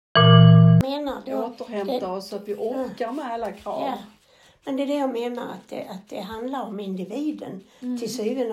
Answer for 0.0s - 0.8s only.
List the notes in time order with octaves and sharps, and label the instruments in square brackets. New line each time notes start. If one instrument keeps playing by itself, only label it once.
[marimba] A#2 E3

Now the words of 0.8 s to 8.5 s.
menar. Då- återhämta det- oss så att vi orkar med alla krav. Ja. Men det är det jag menar, att det, att det handlar om individen till syvende